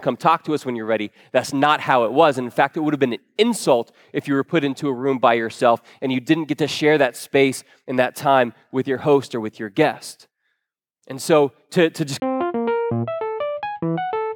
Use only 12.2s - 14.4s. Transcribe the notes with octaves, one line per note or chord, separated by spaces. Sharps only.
C4
F4
A#3
A#4
A#2
E5
A4
D5
G#5
E3
F#5
A4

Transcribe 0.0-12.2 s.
come talk to us when you're ready. That's not how it was. And in fact, it would have been an insult if you were put into a room by yourself and you didn't get to share that space and that time with your host or with your guest. And so, to, to just